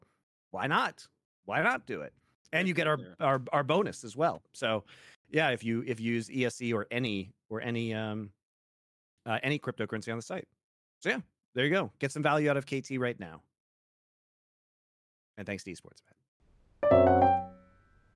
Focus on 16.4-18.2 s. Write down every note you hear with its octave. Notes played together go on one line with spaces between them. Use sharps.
D5
F#2 F#3 C4 E5
F#5
G5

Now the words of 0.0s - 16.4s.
why not? Why not do it? And you get our, our our bonus as well. So yeah, if you if you use ESC or any or any um uh, any cryptocurrency on the site. So yeah, there you go. Get some value out of KT right now. And thanks to Esports man.